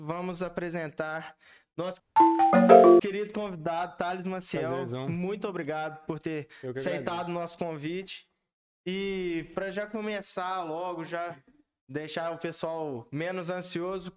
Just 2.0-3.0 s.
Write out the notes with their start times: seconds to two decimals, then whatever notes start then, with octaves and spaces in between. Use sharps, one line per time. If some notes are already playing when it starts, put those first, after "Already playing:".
2.16 E4 A5
2.39 G5
2.53 F#3 A#3 C#5
2.69 G4 A4 A#4 C5 E5 F5
2.84 F4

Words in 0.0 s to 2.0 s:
vamos apresentar nosso